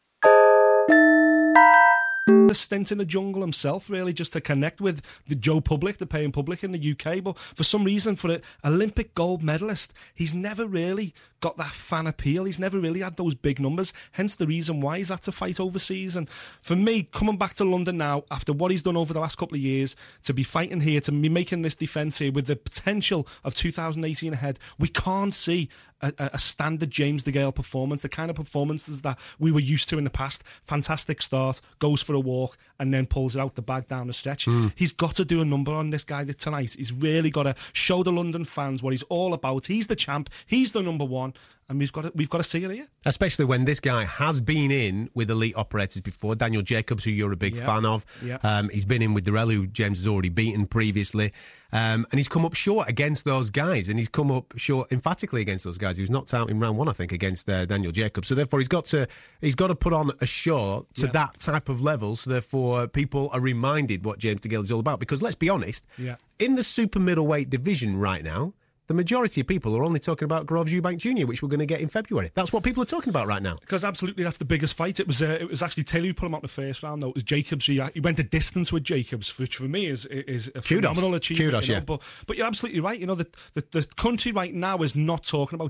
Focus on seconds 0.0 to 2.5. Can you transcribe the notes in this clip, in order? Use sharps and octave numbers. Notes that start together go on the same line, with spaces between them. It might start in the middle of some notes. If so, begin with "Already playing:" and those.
G#4 C5 D#5 A5 D#6 G#6
D#4 E5 A6
F5 A#5 B5 G6 B6
G6
A3 G4